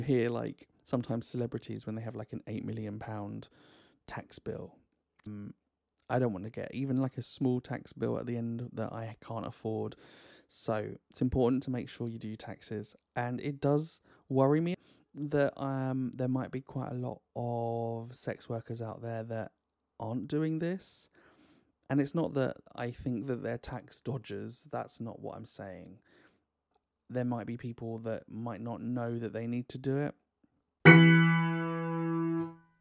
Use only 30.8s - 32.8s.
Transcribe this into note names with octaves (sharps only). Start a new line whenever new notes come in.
E3 F#6 B6 C#7